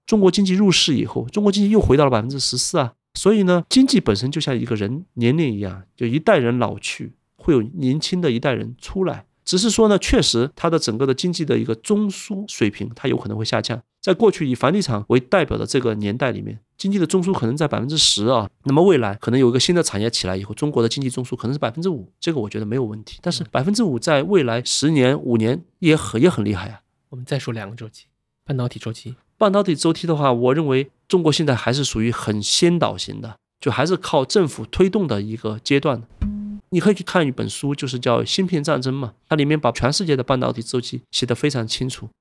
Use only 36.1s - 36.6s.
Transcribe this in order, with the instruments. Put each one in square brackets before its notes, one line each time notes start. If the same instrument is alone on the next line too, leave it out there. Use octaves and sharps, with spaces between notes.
[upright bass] G#3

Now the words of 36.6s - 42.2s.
你可以去看一本书，就是叫《芯片战争》嘛，它里面把全世界的半导体周期写得非常清楚。